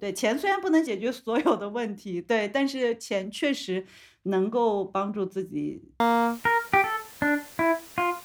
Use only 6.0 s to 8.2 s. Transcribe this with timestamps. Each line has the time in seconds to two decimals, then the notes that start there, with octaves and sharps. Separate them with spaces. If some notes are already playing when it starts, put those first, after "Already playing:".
Already playing: A#3
6.45 A#4
6.74 G4
6.84 A4
7.22 D4
7.59 E4
7.98 F4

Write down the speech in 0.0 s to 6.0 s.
对，钱虽然不能解决所有的问题，对，但是钱确实能够帮助自己。